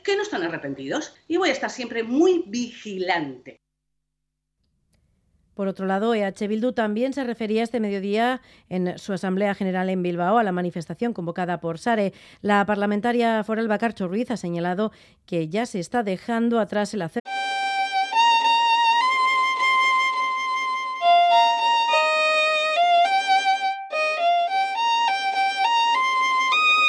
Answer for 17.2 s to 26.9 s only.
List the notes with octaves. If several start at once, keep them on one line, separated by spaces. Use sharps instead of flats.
G5
A#5
A#5
C6
C6
C6
F5
A#5
A#5
D#5
F5
G5
D#5
F5
G5
A#5
G5
G5
A#5
C6
D#6